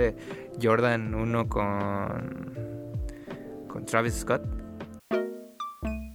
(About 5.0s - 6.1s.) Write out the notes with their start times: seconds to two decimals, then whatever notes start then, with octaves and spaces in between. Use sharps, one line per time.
5.11 A3 B3 F#4 A#4 D#5
5.60 D6
5.83 C2 A3 D#7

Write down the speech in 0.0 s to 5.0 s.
de Jordan 1 con, con Travis Scott,